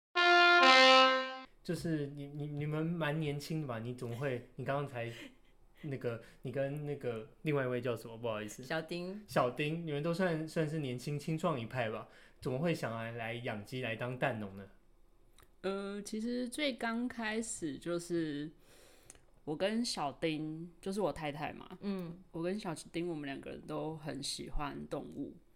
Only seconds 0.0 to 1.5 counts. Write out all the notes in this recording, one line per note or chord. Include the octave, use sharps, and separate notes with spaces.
F4
C4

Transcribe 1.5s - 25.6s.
就是你你你们蛮年轻的吧？你怎么会？你刚刚才那个，你跟那个另外一位叫什么？不好意思。小丁。小丁，你们都算算是年轻青壮一派吧？怎么会想来来养鸡来当蛋农呢？呃，其实最刚开始就是我跟小丁，就是我太太嘛。嗯。我跟小丁，我们两个人都很喜欢动物。